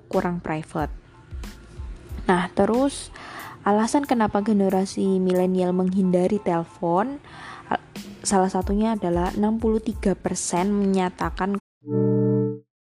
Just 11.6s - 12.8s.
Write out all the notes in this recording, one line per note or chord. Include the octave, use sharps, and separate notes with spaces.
B2 G3 D4 A4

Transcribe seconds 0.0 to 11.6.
kurang private. Nah, terus alasan kenapa generasi milenial menghindari telepon salah satunya adalah 63% menyatakan